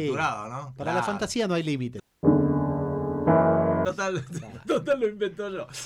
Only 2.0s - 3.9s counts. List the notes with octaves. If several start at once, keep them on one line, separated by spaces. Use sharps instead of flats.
F#1 E2 D3
F#1 F#2 E3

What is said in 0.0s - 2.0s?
facturado, ¿no? Para la fantasía no hay límites.